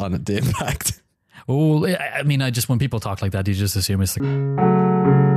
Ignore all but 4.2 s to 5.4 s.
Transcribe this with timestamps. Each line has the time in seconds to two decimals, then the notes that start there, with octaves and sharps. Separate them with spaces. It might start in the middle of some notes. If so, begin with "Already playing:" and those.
Already playing: C#3
4.58 F#3 A3
5.05 C#3